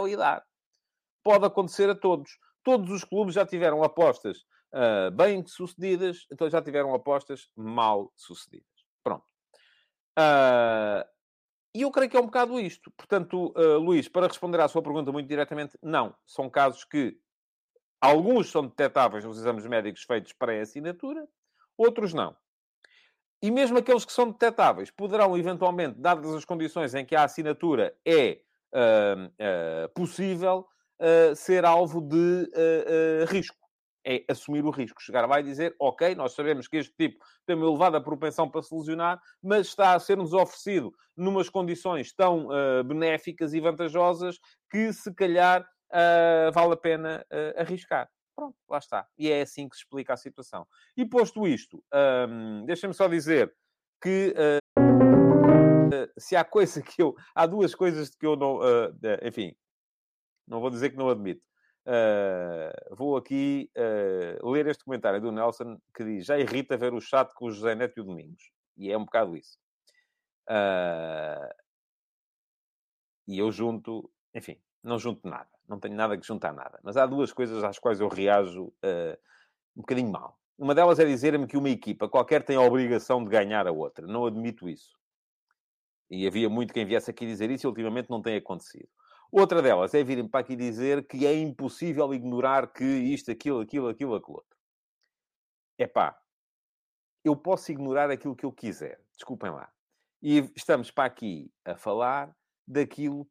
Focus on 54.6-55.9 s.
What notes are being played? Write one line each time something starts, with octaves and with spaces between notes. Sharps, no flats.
B2 C#4
C4
C4
C3 E3 C#4
D4
D4
C3 D#3 D#4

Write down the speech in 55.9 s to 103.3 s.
se há coisa que eu... Há duas coisas que eu não... enfim, não vou dizer que não admito. Uh, vou aqui uh, ler este comentário do Nelson que diz: Já irrita ver o chat com o José Neto e o Domingos. E é um bocado isso. Uh, e eu junto, enfim, não junto nada. Não tenho nada que juntar nada. Mas há duas coisas às quais eu reajo um bocadinho mal. Uma delas é dizer-me que uma equipa qualquer tem a obrigação de ganhar a outra. Não admito isso. E havia muito quem viesse aqui dizer isso e ultimamente não tem acontecido. Outra delas é virem para aqui dizer que é impossível ignorar que isto, aquilo, aquilo, aquilo, aquilo outro. É pá, eu posso ignorar aquilo que eu quiser, desculpem lá. E estamos para aqui a falar daquilo